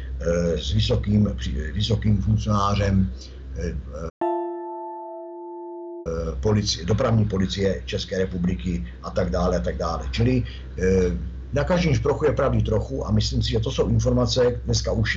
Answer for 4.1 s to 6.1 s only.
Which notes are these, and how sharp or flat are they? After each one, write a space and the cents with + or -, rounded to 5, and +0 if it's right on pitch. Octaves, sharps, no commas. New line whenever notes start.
F4 -15 E5 +0 A5 +0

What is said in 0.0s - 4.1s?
e, s vysokým, vysokým funkcionářem e,